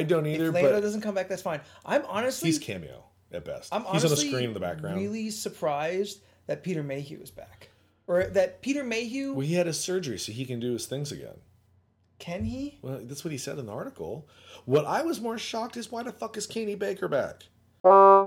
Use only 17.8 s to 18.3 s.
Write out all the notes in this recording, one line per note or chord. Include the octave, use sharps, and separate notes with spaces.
F#3
G3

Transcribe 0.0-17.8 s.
I don't either, If Lando doesn't come back, that's fine. I'm honestly, he's cameo at best. I'm he's on honestly the screen in the background. really surprised that Peter Mayhew is back, or that Peter Mayhew well, he had his surgery, so he can do his things again. can he? Well, that's what he said in the article. What I was more shocked is why the fuck is Kenny Baker back?